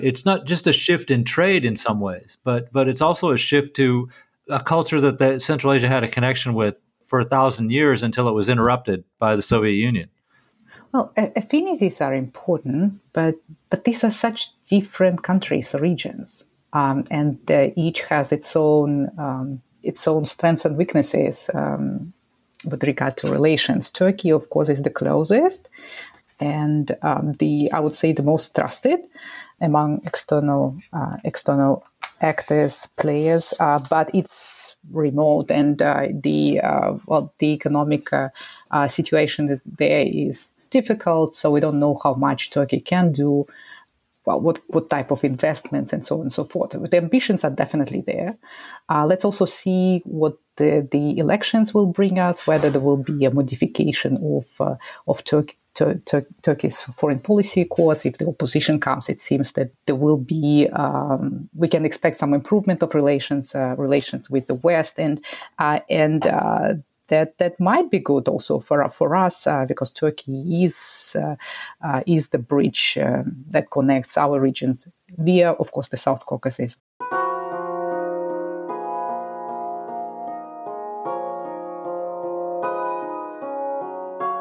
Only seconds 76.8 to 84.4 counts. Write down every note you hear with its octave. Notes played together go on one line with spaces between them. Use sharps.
B4
F3 F#4 A#4
F3
D#4
D#4
A#3 G#4 B4
A#3
A#3
A#3
D#4
G#3
F3 A#4 C#5
D#4
F3
F3
G#3 B4 D#5
D#4
C#4
F#3
F#3 C#5 F5